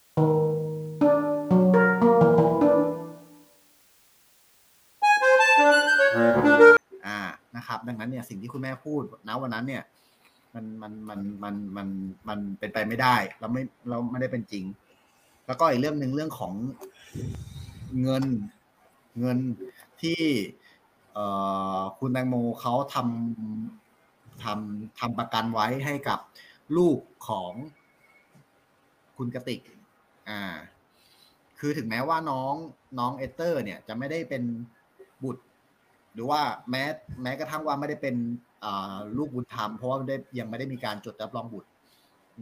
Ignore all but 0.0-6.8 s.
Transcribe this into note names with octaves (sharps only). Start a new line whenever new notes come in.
D#3
D4
F#3
A#4
A#3
E3
E3
D4
G#5
C5
A5
D4
F#6
G6
C#5
A#2
D2
D4
A#4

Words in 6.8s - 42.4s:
อ่านะครับ ดังนั้นเนี่ยสิ่งที่คุณแม่พูดณวันนั้นเนี่ยมันมันมันมันมันมันเป็นไปไม่ได้เราไม่เราไม่ได้เป็นจริงแล้วก็อีกเรื่องหนึ่งเรื่องของเงินเงินที่เอ่อคุณแตงโมเขาทำทำทำประกันไว้ให้กับลูกของคุณกติกอ่าคือถึงแม้ว่าน้องน้องเอเตอร์ เนี่ยจะไม่ได้เป็นบุตรหรือว่าแม้แม้กระทั่งว่าไม่ได้เป็นลูกบุญธรรมเพราะว่าได้ยังไม่ได้มีการจดรับรองบุตร